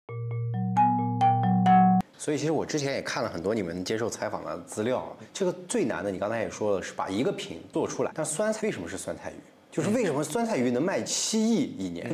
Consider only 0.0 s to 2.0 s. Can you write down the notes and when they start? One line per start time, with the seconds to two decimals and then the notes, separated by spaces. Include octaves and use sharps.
0.09 A#2
0.31 A#2
0.54 F#3
0.76 B3 G#5
0.99 A#2
1.21 A#2 G5
1.43 F#3
1.66 F#3 F#5